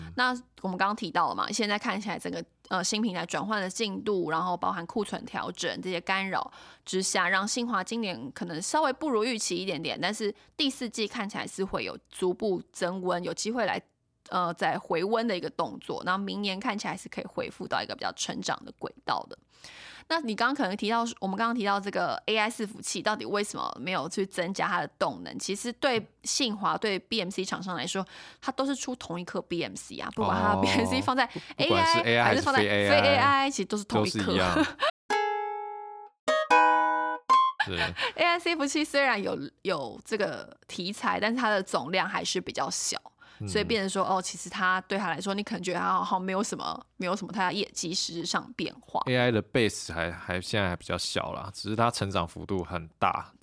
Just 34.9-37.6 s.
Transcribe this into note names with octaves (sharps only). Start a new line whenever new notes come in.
G#4 A4
C#5 D#5
D#4 B4 G#5 C#6
C6 C#6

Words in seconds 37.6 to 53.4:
AI 伺服器虽然有有这个题材，但是它的总量还是比较小。所以变成说，哦，其实他对他来说，你可能觉得他好像没有什么，没有什么太大业绩实质上变化。AI 的 base 还还现在还比较小啦，只是它成长幅度很大。